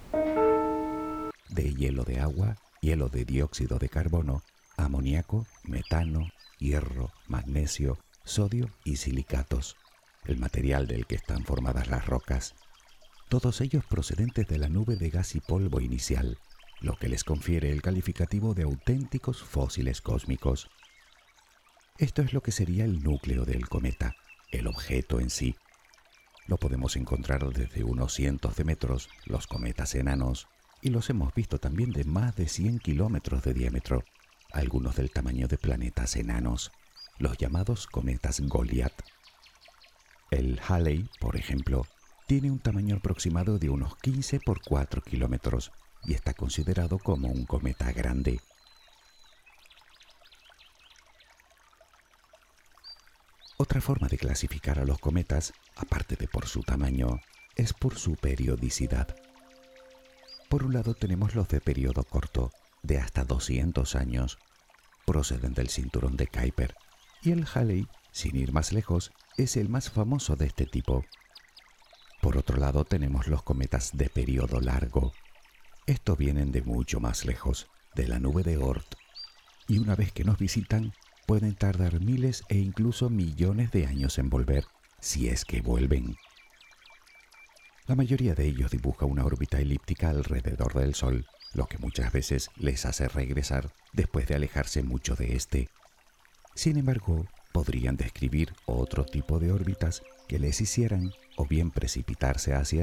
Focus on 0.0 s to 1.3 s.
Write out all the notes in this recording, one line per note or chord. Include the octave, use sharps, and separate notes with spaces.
D#4
A4